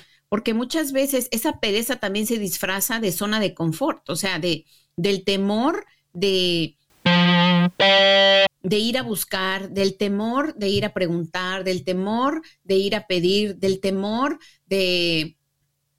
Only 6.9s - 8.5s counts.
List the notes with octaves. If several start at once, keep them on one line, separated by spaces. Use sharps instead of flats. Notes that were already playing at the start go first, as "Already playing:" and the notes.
F3
D5 G5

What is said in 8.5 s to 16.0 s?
de ir a buscar, del temor de ir a preguntar, del temor de ir a pedir, del temor de,